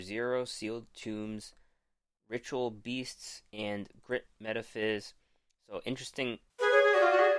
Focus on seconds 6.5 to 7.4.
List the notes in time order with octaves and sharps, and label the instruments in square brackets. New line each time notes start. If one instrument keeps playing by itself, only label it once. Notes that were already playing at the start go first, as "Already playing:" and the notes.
[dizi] G#4 [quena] B4
[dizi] G#4 [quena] C#5
[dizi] G#4
[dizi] F#4 [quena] D5
[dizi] F4
F#4
G#4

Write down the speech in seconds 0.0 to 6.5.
Zero, Sealed Tombs, Ritual Beasts, and Grit Metaphys. So interesting.